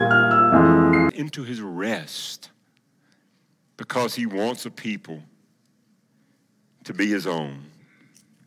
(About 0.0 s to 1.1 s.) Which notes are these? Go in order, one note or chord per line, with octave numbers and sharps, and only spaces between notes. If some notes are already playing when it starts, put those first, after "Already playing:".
Already playing: A#2 G3 A#3 G#6
F6
E6
F2 E3 G#3
C7